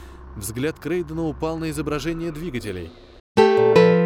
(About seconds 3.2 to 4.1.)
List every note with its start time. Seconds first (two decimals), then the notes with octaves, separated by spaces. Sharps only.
3.37 A3 G4 A4
3.57 A#2
3.76 F3 A4 B4